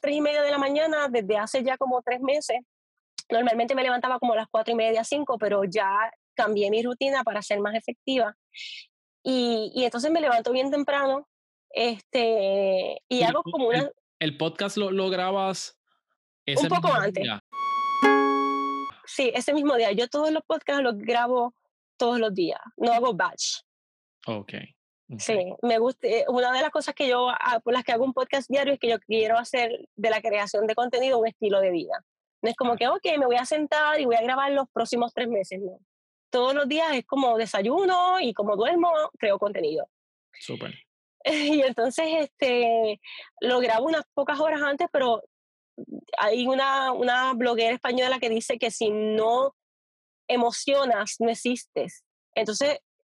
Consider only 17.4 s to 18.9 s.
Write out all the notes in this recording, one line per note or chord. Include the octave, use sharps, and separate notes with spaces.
C#6
C#4 G#4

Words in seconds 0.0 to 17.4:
tres y media de la mañana desde hace ya como tres meses. Normalmente me levantaba como a las cuatro y media, cinco, pero ya cambié mi rutina para ser más efectiva. Y, y entonces me levanto bien temprano este, y, hago como una... ¿El, podcast lo, lo grabas un poco antes.